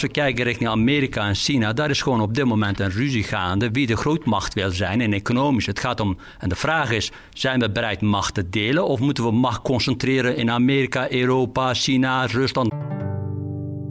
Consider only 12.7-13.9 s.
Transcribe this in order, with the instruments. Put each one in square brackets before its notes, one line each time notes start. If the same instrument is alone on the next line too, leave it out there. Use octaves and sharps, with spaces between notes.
[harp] D3
B2
G3
G2